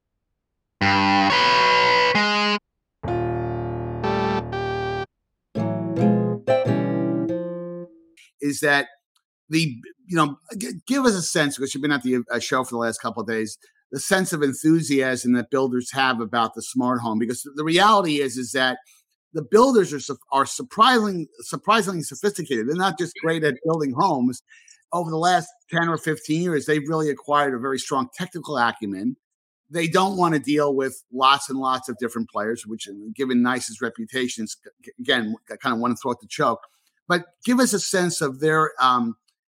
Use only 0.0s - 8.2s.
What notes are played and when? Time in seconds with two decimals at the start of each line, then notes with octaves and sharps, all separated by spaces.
0.82 G2
1.30 B4 C#5
2.15 G#3
3.03 D#1 F4
4.04 G3 A3
4.52 G4
5.55 A2 D3 E3 F#3
5.96 B2 F3 G#3
6.47 C5 D5 E5 G5
6.65 B2 D3 E3 G3 C#4
7.29 F3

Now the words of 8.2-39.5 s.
is that the you know give us a sense because you've been at the uh, show for the last couple of days the sense of enthusiasm that builders have about the smart home because the reality is is that the builders are are surprisingly surprisingly sophisticated. They're not just great at building homes. Over the last 10 or 15 years they've really acquired a very strong technical acumen. They don't want to deal with lots and lots of different players which given Nice's reputations again kind of one throat to choke. But give us a sense of their um,